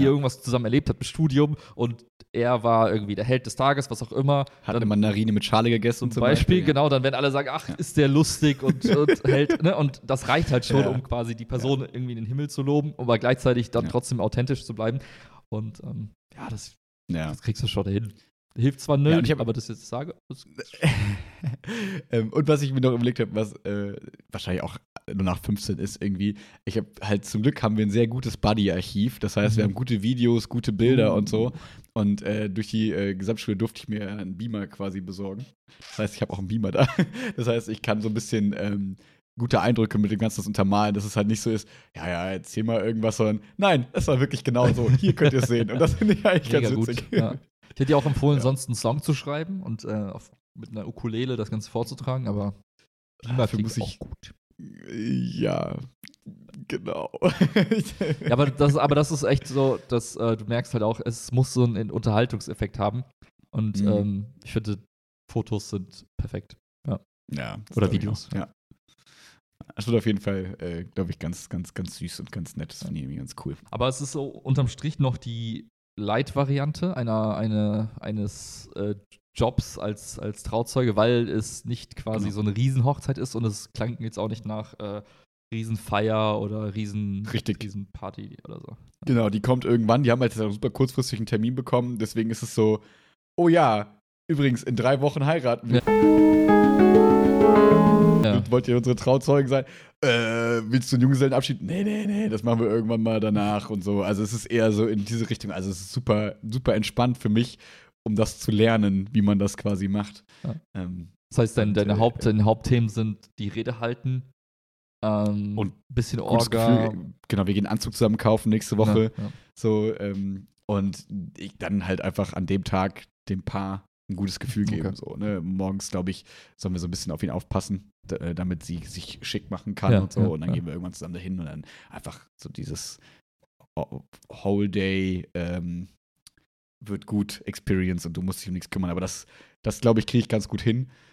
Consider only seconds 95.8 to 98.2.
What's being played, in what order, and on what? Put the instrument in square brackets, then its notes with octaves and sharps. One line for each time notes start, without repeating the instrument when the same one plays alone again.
[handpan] G#3 [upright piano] A4
[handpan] D#4
D#4
D#4
[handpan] G#3 [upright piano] G#4
[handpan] C#4
[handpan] G#3 [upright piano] F#4
[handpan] A4
C#4
C#4
[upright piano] A3 [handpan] G#4
[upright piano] G#3 [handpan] C#4
[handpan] E3 [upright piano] G#3
[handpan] A3
E3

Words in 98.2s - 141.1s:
Ja. Wollt ihr unsere Trauzeugen sein? Äh, willst du einen Junggesellenabschied? Nee, nee, nee, das machen wir irgendwann mal danach und so. Also es ist eher so in diese Richtung. Also es ist super, super entspannt für mich, um das zu lernen, wie man das quasi macht. Ja. Ähm, Das heißt, dein, deine, äh, Haupt, deine Hauptthemen sind die Rede halten, ähm, Und bisschen gutes Orga. Gefühl. Genau, wir gehen Anzug zusammen kaufen nächste Woche. Ja, ja. So, ähm, und ich dann halt einfach an dem Tag dem Paar ein gutes Gefühl geben. Okay. So, ne? Morgens, glaube ich, sollen wir so ein bisschen auf ihn aufpassen, äh, damit sie sich schick machen kann Ja, und so. und dann gehen wir irgendwann zusammen dahin und dann einfach so dieses Ho- Whole Day ähm, wird gut Experience und du musst dich um nichts kümmern. Aber das, das glaube ich, kriege ich ganz gut hin.